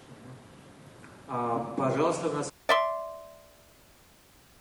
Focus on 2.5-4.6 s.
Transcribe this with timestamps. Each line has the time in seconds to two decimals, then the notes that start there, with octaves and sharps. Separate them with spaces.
2.69 D5 E5 C6